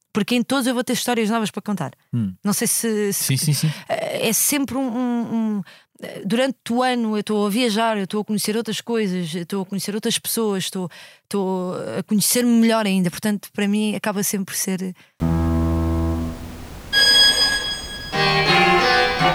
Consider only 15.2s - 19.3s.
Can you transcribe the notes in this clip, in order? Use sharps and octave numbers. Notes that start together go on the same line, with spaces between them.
E2
G#6
D#3 G3 A#3
F3 F4 G#4
A#3 B3
F2 E3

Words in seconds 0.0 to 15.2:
Porque em todos eu vou ter histórias novas para contar. Hum. Não sei se, se, Sim, sim, sim. É sempre um, um, um. durante o ano eu estou a viajar, eu estou a conhecer outras coisas, estou a conhecer outras pessoas, estou, estou a conhecer-me melhor ainda. Portanto, para mim acaba sempre por ser